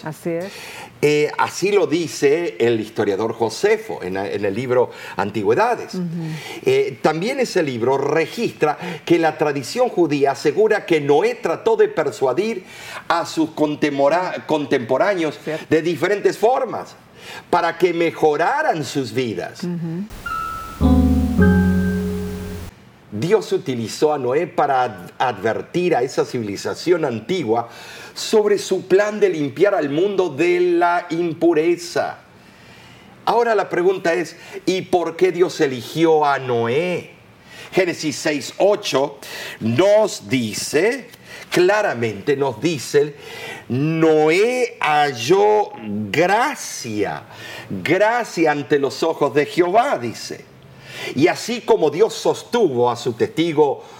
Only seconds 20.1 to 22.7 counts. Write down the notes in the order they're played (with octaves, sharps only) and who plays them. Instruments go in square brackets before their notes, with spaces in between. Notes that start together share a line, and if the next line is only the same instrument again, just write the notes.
[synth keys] E6 F6
[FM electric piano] D#2 C4 [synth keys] G#3 B3
[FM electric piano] F2 [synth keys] F#3 G#4 G6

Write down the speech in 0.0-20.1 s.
Así es. Eh, así lo dice el historiador Josefo en, el libro Antigüedades. Eh, también ese libro registra que la tradición judía asegura que Noé trató de persuadir a sus contemporáneos de diferentes formas para que mejoraran sus vidas.